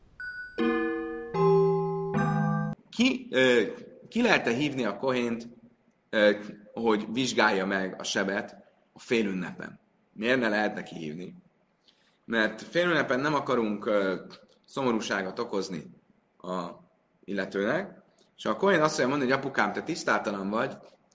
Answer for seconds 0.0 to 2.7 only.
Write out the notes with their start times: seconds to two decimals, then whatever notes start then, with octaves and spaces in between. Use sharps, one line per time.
0.20 F#6
0.58 A#3 E4 A#4
1.34 E3 G4 G#5 C6
2.14 D#3 G#3 A#3 D6 G6